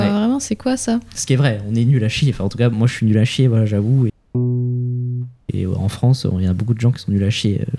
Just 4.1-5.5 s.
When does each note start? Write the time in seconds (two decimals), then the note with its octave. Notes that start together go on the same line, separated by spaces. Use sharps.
4.35 B2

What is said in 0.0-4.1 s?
Ouais. Vraiment, c'est quoi ça? Ce qui est vrai, on est nul à chier. Enfin, en tout cas, moi je suis nul à chier, voilà, j'avoue.